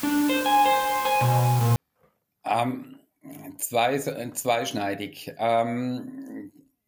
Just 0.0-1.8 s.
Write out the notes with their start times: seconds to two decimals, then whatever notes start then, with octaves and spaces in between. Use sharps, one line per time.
0.03 D4
0.29 C5
0.46 G#5
0.66 C5
1.05 G#5
1.21 B2
1.61 A#2